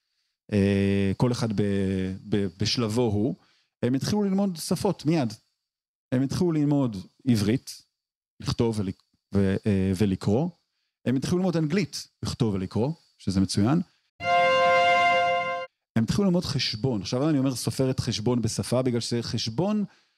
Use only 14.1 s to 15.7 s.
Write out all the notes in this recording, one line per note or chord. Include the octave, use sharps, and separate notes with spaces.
C5 F5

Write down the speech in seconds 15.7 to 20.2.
הם התחילו ללמוד חשבון, עכשיו אני אומר סופרת חשבון בשפה, בגלל שחשבון